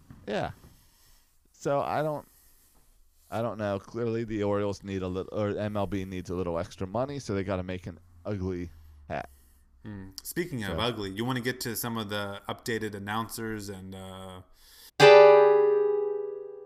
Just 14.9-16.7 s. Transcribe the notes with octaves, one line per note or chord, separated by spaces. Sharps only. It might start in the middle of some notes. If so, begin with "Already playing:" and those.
G4 G#4 B4 D5 G5 A5